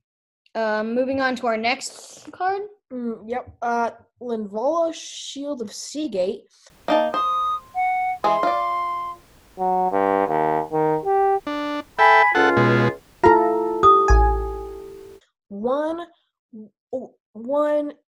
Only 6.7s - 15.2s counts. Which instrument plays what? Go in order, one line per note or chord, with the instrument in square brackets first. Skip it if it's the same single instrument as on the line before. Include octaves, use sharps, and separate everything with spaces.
[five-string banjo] A#3 D#4 A5
[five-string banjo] C5 [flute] D#6
[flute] F#5
[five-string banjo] E3 G#3 G#4 [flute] C6
[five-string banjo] F4 D5
[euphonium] F#3
G2
D#2
D#3
G4
[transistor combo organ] D4
[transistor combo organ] A4 E5 G5 [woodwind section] G#5 B5
[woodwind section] C#2 C#4 F4 [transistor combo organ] A4 F#5
[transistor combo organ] B2 G#3
[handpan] E4 A4 [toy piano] F4 [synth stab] F5 A#5
[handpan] G4 [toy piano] D#6
[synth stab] A1 G#5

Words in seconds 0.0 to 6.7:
Um, moving on to our next card. Mm, yep. Uh, Linvala Shield of Seagate,